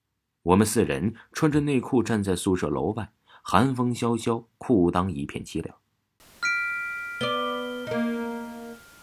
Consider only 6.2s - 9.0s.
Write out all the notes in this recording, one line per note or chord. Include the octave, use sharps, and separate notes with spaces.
F6 B6 D7
B3 D5 G7
A#3 D#4